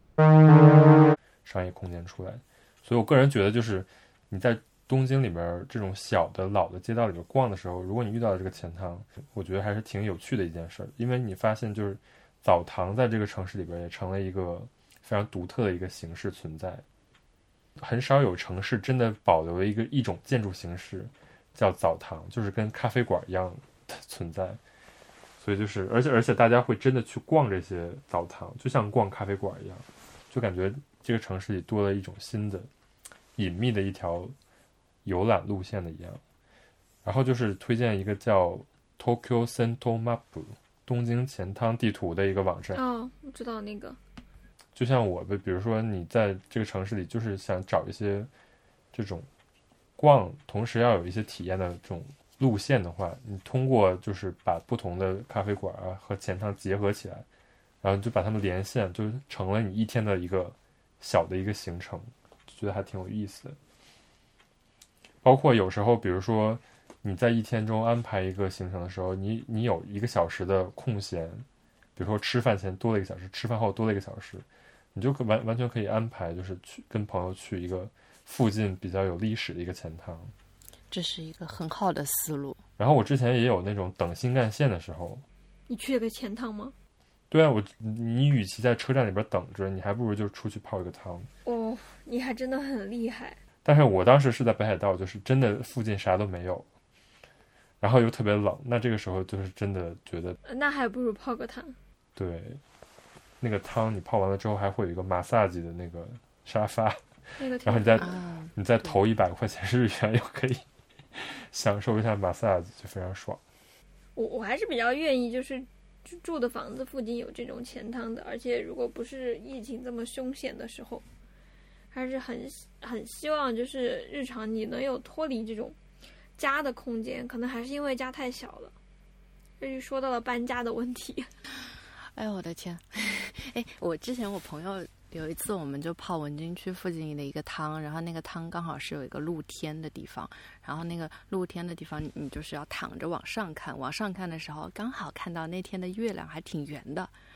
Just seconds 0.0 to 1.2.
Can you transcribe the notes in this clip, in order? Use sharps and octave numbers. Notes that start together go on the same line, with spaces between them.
D#3
D3